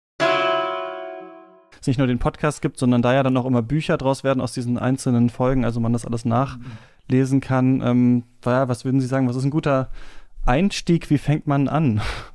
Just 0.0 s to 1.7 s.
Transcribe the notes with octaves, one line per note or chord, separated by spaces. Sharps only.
F#3 E4 F4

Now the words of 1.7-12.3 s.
es nicht nur den Podcast gibt, sondern da ja dann auch immer Bücher draus werden aus diesen einzelnen Folgen, also man das alles nachlesen kann. Ähm, ja, was würden Sie sagen, was ist ein guter Einstieg? Wie fängt man an?